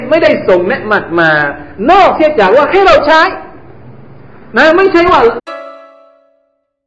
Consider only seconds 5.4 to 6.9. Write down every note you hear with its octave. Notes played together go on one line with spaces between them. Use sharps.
C#4 C#5 D5 E5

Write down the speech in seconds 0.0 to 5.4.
ไม่ได้ส่งเนืหมัดมานอกเสียจากว่าให้เราใช้นะไม่ใช่ว่า